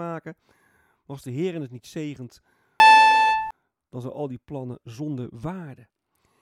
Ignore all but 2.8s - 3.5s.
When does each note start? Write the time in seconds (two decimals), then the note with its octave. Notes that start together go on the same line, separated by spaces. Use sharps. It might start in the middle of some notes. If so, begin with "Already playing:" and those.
Already playing: A5